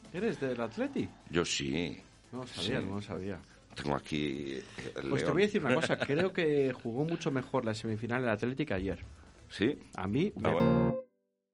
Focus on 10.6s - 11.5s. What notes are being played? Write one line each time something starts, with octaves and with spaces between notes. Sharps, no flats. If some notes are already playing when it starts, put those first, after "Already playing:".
Already playing: D#2 C#3 F3 A#3 C5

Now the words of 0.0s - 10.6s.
¿Eres del Atleti? Yo sí. No sabía, Sí. no sabía. Tengo aquí el Pues te voy a decir una cosa, creo que jugó mucho mejor la semifinal del Atlético ayer. ¿Sí? A mí me Ah, bueno.